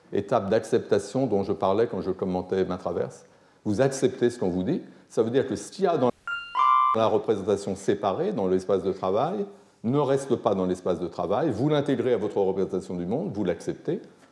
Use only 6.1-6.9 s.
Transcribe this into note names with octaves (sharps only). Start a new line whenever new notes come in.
F6
B5 C6 D6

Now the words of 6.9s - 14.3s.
la représentation séparée, dans l'espace de travail, ne reste pas dans l'espace de travail. Vous l'intégrez à votre représentation du monde, vous l'acceptez.